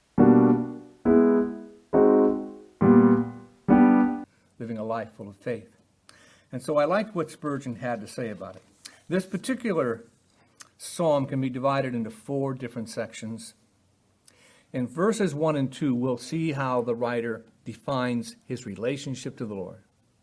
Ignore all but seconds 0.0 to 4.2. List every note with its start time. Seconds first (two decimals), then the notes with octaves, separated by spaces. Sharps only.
0.18 B2 G3 A#3 D4 F#4
1.05 G#3 B3 E4
1.93 G#3 C4 D#4 F#4
2.81 A#2 G3 B3
3.68 G3 B3 D4 G4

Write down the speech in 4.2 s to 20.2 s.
living a life full of faith. And so I liked what Spurgeon had to say about it. This particular psalm can be divided into four different sections. In verses 1 and 2, we'll see how the writer defines his relationship to the Lord.